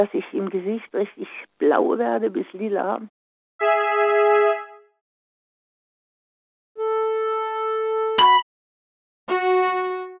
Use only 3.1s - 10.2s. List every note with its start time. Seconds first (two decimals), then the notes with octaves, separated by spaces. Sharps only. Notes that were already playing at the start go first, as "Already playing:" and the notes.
3.59 G#4 E5
6.78 A4
8.19 F#4 B5
9.28 F#4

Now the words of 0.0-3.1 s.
dass ich im Gesicht richtig blau werde bis lila,